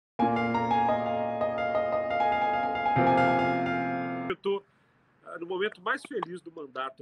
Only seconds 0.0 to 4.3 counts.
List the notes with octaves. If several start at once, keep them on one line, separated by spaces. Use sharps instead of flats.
A#2 A#3 G#5
F5
A#5
G#5
D#5
F5
D#5
F5
D#5
D#5
F5
G#5
F5
G#5
F5
G#5
F5
G#5
C3 F3 A#3 F5
G#5
F5
G#5
F5
F5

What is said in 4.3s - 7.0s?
eu estou no momento mais feliz do mandato.